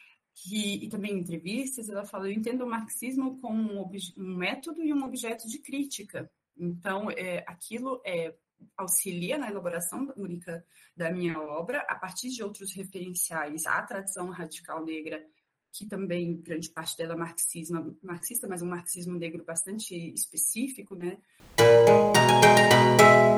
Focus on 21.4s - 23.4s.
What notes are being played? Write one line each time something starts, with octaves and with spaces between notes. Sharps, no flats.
A#2 B5
G#3
B2 A#5
G#5
G#3 G5
A#5
B2 B5
G#3 E5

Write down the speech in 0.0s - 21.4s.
que, e também em entrevistas, ela fala: Eu entendo o marxismo como um, um método e um objeto de crítica. Então, é, aquilo é auxilia na elaboração única da minha obra, a partir de outros referenciais à tradição radical negra, que também grande parte dela é marxismo, marxista, mas um marxismo negro bastante específico, né,